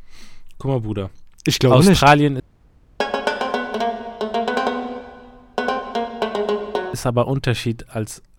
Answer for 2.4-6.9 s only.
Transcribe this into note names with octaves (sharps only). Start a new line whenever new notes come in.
C#4
C#4
D4
C4
B3
A3
A#3
A3
A#3
B3
C4
B3
B3
C4
A#3
A3
G#3
G#3
F#3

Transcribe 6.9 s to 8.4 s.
ist aber Unterschied als